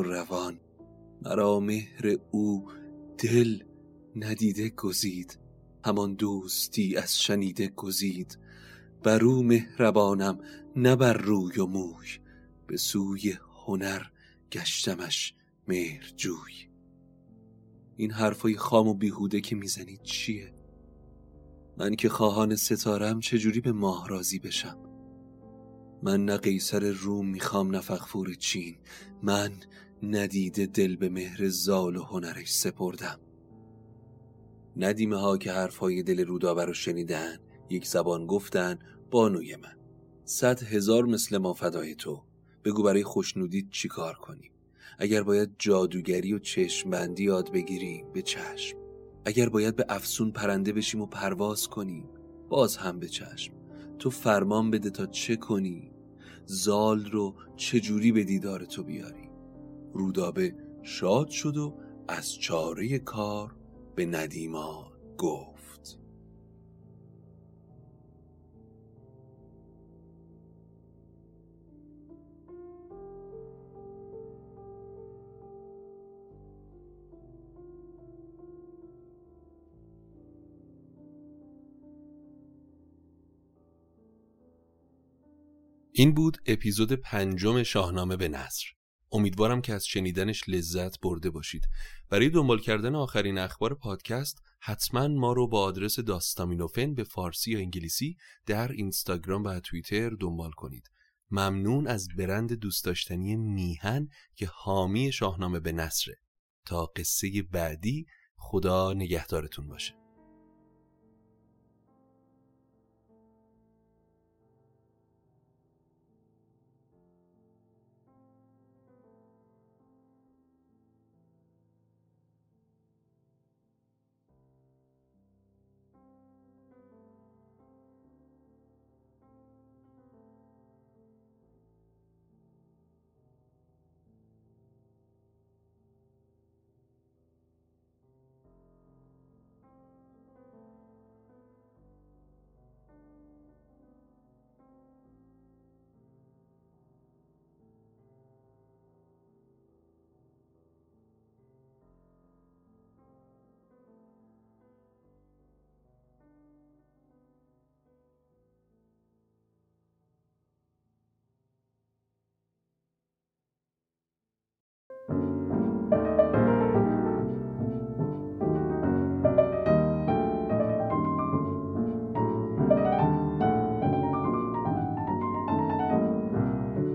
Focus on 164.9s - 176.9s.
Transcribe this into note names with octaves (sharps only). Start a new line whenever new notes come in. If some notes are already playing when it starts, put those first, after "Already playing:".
Already playing: C5
F#2 D3 F#3 A#3
A1 A2 G3 A#3
D#2 D#3 A3 D5
D#5
D5
A#1 A#2 G3 A#3 C5
A#4
A4
A#1 A#2 G3 A#3 G4
D#4
F#4
A4
C2 C3 G3 A#3
C2 A#2 A3
G1 G2 D3 A4
D#2 D#3 F#3 A3 G4
F#4
D#4
F#1 F#2 F#3 A#3 F#4
C2 C3 F#3 D5
D5
D#5
D#2 D#3 G3 A#3 D#5
A#1 A#2 F#3 A3 G5
A#1 A2 A3 D#5
D5
D#5
G5
F#2 D#3 G3 A#3 C6
C6
D6
G1 F#2 F#3 A3 C6
A#1 A#2 A3
A#1 A2 F#3 A#5
D2 C3 G3 A#3
D5
D#5
F#5
G5
D#2 D3 G3 A5
A#1 A2 A3 F#5
F#1 F#2 D3 F#3 A3 G5
G5
A#5
D6
A#1 A#2 F#3 A#3 C6
D6
A#5
A1 G2 D#3 F#3 G5
F#5
A5
G2 F#3 A#3 A#5
C6
A#5
F#2 D#3 A3 A5
A#5
A5
F#5
A1 A2 G3 A#3 D#5
C2 A#2 G3 A#3
D3 F#3